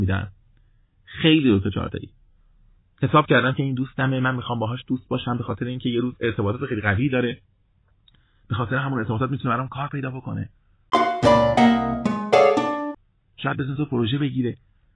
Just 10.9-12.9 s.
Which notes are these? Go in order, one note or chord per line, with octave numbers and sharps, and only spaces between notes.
F#4 F5 C6
C#2 A#2 A#3 D4 D5 B5
C2 A#3 D#5 E5 F#5
G#3
G#4 A4 C#5 D5 F5 F#5
D4